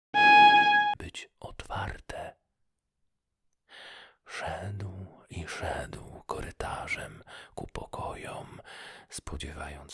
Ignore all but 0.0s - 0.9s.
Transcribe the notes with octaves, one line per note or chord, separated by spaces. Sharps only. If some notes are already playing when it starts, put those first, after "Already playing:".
G#5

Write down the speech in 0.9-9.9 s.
być otwarte. Szedł i szedł korytarzem ku pokojom, spodziewając